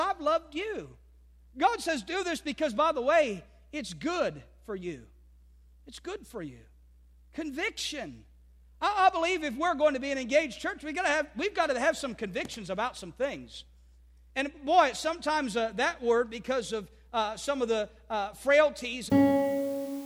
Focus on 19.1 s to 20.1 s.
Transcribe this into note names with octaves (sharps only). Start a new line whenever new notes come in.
C#4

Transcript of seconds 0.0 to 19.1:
I've loved you. God says, do this because, by the way, it's good for you. It's good for you. Conviction. I, I believe if we're going to be an engaged church, we gotta have, we've got to have some convictions about some things. And boy, sometimes uh, that word, because of uh, some of the uh, frailties